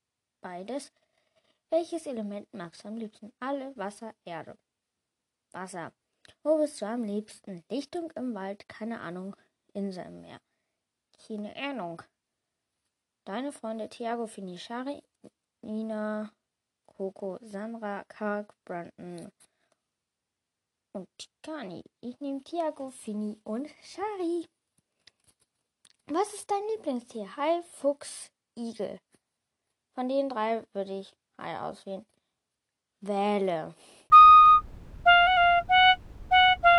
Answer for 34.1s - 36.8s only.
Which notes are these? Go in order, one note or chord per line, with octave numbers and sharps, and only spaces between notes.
D#6
F5
F#5
F5
F#5
F#5
F5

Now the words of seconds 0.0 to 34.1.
Beides. Welches Element magst du am liebsten? Alle, Wasser, Erde. Wasser. Wo bist du am liebsten? Lichtung im Wald, keine Ahnung. Insel im Meer. Keine Ahnung. Deine Freunde Thiago, Fini, Shari, Nina, Coco, Sandra, Kark, Brandon und Tikani. Ich nehme Thiago, Fini und Shari. Was ist dein Lieblingstier? Hai, Fuchs, Igel. Von den drei würde ich Hai auswählen. Wähle.